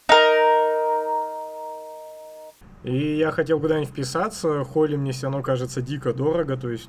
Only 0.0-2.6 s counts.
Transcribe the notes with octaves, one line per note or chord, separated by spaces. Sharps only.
D#4 A#4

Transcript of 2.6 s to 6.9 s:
И я хотел куда-нибудь вписаться, холли мне все равно кажется дико дорого, то есть в